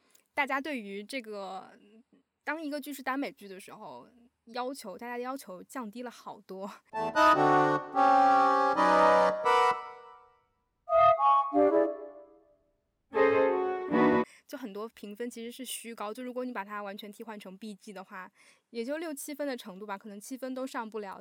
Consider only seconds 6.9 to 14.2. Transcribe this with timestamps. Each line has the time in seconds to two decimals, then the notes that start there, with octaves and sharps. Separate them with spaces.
6.94 E2 A3 A5
7.16 D#4 E4 D#5 A5 D#6 F#6
7.35 D3 C4 D4 F#4
7.95 C4 C#4 G4
8.76 F#3 C#4 D#4 B4 D5 D#5
9.45 A#4 B4 F#5 B5 D6 E6
10.89 E5 F5 D#6
11.18 G#5 C#6
11.52 D4 G4 F5
11.71 E4 G#4 D5
13.13 C#4 G#4 A4 C5 D#5
13.49 F#4
13.89 E3 A#3 D4 D#4 F#4 B4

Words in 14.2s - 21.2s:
就很多评分其实是虚高。就如果你把它完全替换成 B G 的话，也就六七分的程度吧，可能七分都上不了。